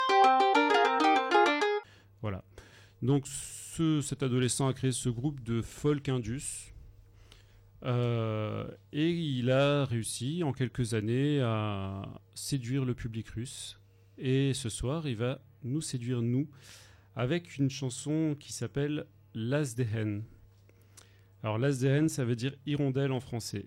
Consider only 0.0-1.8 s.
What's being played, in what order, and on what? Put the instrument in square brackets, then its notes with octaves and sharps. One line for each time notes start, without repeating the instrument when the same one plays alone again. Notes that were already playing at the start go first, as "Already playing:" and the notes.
Already playing: [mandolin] C5
G4
C4
G4
D4 A#4
F4 G#4
C4
D#4 G4
C4
F4 G#4
D4
G#4